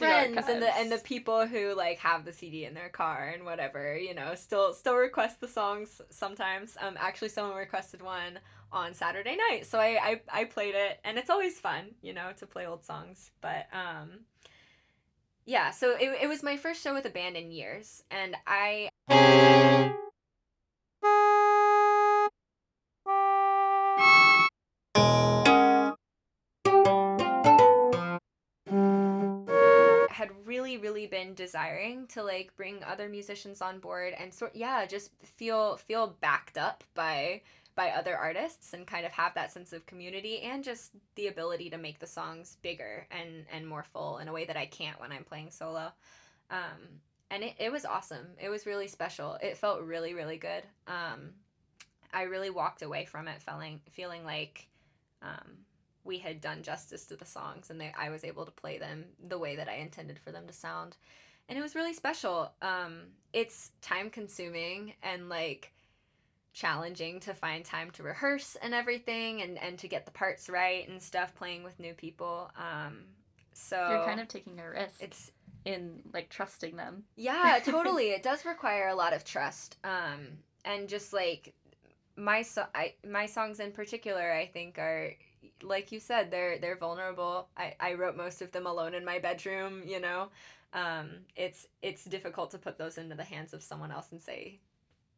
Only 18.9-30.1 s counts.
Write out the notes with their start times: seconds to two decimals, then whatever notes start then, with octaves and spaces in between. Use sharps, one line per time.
19.10 C3 C#4 G4 G#4
21.03 G#4
23.08 G4
24.01 C#6 E6
24.95 E1 G#3 D7
25.45 C#4 A#4 F#5 D#6
26.65 G4
26.85 G3
27.19 C4 F4
27.44 D4 A4
27.58 B3
27.93 F3
28.70 G3
29.50 A#4 C#5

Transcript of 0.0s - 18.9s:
friends and the and the people who like have the CD in their car and whatever, you know, still still request the songs sometimes. Um, actually, someone requested one on Saturday night, so I I, I played it, and it's always fun, you know, to play old songs. But um, yeah, so it it was my first show with a band in years, and I